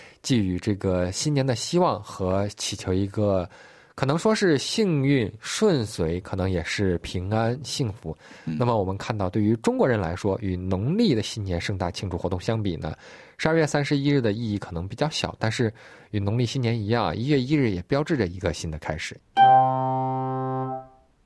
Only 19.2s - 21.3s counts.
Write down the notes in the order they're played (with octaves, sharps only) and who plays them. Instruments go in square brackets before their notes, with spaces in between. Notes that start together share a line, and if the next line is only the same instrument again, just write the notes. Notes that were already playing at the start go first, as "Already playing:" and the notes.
[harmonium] C3 [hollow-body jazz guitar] G5